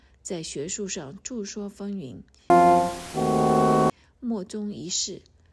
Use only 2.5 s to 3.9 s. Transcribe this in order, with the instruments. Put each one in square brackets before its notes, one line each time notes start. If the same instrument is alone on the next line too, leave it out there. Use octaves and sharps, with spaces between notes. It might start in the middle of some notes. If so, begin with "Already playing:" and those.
Already playing: [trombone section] F#2 F3 C4 F4
D#2 D#3 A3 C4 F#4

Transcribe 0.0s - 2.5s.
在学术上众说纷纭，